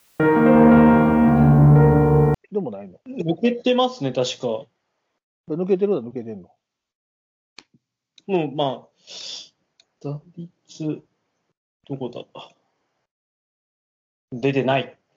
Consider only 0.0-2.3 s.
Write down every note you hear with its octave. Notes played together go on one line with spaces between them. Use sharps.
D#3 A#4
A#3
C5
D#2
D#3 A#4
D#2
A#3
D2
D3
D3
D2 A#4
D3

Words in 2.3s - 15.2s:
でもないの？抜けてますね、確か。抜けてるのは抜けてんの？もう、まあ、打率、どこだ？出てない。